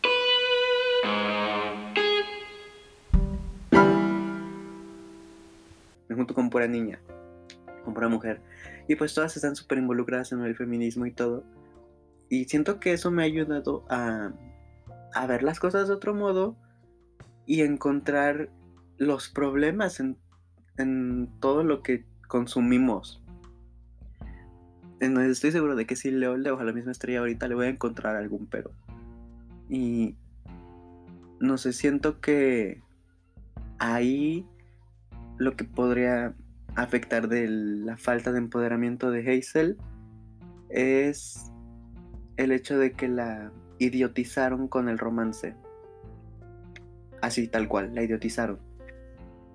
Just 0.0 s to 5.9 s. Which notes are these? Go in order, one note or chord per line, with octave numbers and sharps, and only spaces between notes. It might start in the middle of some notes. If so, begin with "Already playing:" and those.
B4
G#2
G#4
G3
E3 G3 B5 F6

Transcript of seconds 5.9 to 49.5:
Me junto con pura niña, pura mujer. Y pues todas están súper involucradas en el feminismo y todo. Y siento que eso me ha ayudado a, a ver las cosas de otro modo y encontrar los problemas en, en todo lo que consumimos estoy seguro de que si leo el Bajo la misma estrella ahorita le voy a encontrar algún pero. Y no sé, siento que ahí lo que podría afectar de la falta de empoderamiento de Hazel es el hecho de que la idiotizaron con el romance. Así, tal cual, la idiotizaron